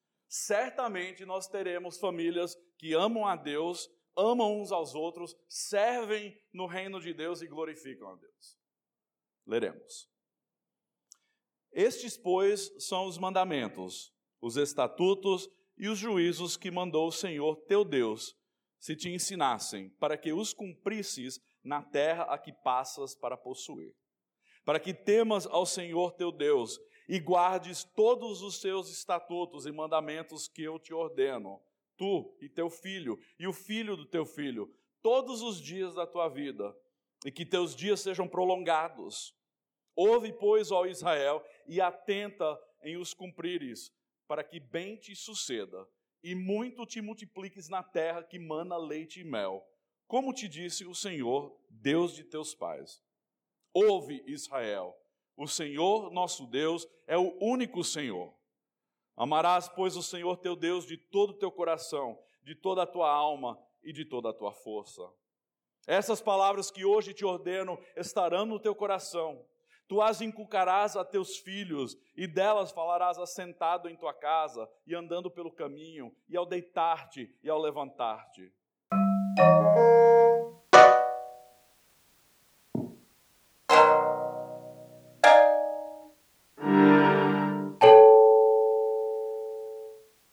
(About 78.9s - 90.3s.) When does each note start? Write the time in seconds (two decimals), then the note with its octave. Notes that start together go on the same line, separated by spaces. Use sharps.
78.92 G3
79.37 E3 D#4 C#5 F#5
79.60 G#3
79.76 A#3
80.73 F#4 B4 D5 D#5 F#5
83.69 B2 D#3 F#3 C6
85.24 D#4 D5 F5 G#5
86.61 D3 G3 E4 A#4 A#5
87.81 A4 C#5 G5 A5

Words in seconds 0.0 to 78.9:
certamente nós teremos famílias que amam a Deus, amam uns aos outros, servem no reino de Deus e glorificam a Deus. Leremos. Estes, pois, são os mandamentos, os estatutos e os juízos que mandou o Senhor teu Deus, se te ensinassem, para que os cumprisses na terra a que passas para possuir. Para que temas ao Senhor teu Deus e guardes todos os seus estatutos e mandamentos que eu te ordeno, tu e teu filho e o filho do teu filho, todos os dias da tua vida, e que teus dias sejam prolongados. Ouve, pois, ó Israel, e atenta em os cumprires, para que bem te suceda, e muito te multipliques na terra que mana leite e mel, como te disse o Senhor, Deus de teus pais. Ouve, Israel, o Senhor nosso Deus é o único Senhor. Amarás, pois, o Senhor teu Deus de todo o teu coração, de toda a tua alma e de toda a tua força. Essas palavras que hoje te ordeno estarão no teu coração. Tu as inculcarás a teus filhos, e delas falarás assentado em tua casa, e andando pelo caminho, e ao deitar-te e ao levantar-te.